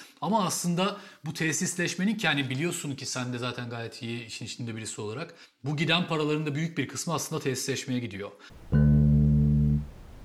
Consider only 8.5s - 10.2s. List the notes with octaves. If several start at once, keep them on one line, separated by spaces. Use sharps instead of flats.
C#2 D3 A3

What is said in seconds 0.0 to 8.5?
Ama aslında bu tesisleşmenin ki hani biliyorsun ki sen de zaten gayet iyi işin içinde birisi olarak bu giden paraların da büyük bir kısmı aslında tesisleşmeye gidiyor.